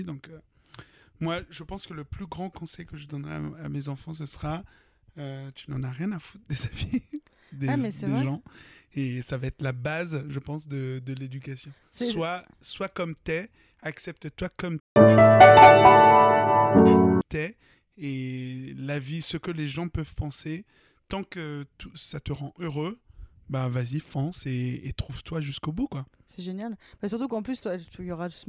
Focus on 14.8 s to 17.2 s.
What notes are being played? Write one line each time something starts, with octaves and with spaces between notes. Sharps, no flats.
A2 A3 D5
E5
D5 F#5
A5
D5 F#5
F#5 B5
F#2 F#3 A3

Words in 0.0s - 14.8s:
Donc euh, Moi, je pense que le plus grand conseil que je donnerai à, à mes enfants, ce sera euh, tu n'en as rien à foutre des avis des, Ah, des gens. Et ça va être la base, je pense, de, de l'éducation. Sois, sois comme t'es, accepte-toi comme